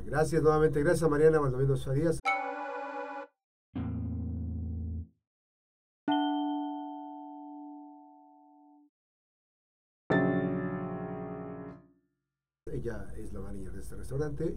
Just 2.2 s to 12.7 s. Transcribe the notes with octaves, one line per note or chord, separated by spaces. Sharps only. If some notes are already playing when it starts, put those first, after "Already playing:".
C#4 D4 B4 G5 E6 C#7
E2 A2 A#3 C4
D4 E5 F#5 A5 G7
A#1 C#3 F#3 A6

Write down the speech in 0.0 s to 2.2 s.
Gracias nuevamente. Gracias a Mariana Valdomino Farías.